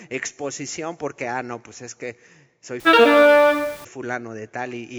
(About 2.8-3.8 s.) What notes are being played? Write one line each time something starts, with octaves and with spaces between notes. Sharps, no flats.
E4
A#4
A#3
D4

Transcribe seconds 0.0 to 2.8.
exposición porque, ah, no, pues es que soy